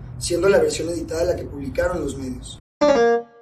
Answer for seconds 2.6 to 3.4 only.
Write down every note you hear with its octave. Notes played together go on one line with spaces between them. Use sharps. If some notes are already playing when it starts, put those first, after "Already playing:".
D4
C#4
A#3